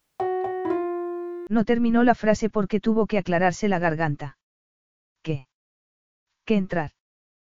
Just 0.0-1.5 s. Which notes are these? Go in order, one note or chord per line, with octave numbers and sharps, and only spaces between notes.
F#4
F#4
E4
F4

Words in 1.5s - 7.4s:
No terminó la frase porque tuvo que aclararse la garganta. ¿Qué? ¿Qué entrar?